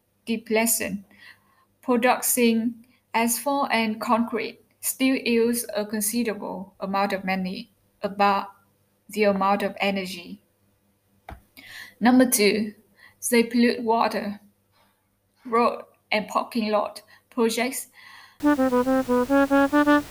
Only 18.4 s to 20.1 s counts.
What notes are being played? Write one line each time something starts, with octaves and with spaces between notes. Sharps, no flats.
D4
C4
B3
C4
B3
C#4
C#4
D4
D4